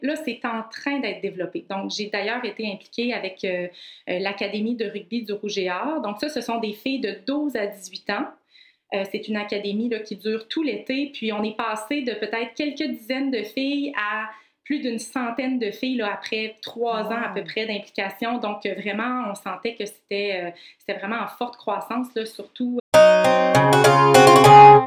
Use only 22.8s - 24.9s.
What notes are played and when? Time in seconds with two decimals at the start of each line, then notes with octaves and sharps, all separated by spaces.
22.94 F#3 D#4
23.24 C4
23.55 C#3
23.73 F#4
23.84 C#3 F4
24.14 C4 F#4
24.27 F4
24.36 F#4
24.44 C#3 G#4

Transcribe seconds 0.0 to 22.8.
Là, c'est en train d'être développé. Donc, j'ai d'ailleurs été impliquée avec euh, euh, l'Académie de rugby du Rouge et. Donc, ça, ce sont des filles de 12 à 18 ans. c'est une académie qui dure tout l'été. Puis, on est passé de peut-être quelques dizaines de filles à plus d'une centaine de filles là, après trois ans à peu près d'implication. Donc, euh, vraiment, on sentait que c'était euh, c'était vraiment en forte croissance, là, surtout,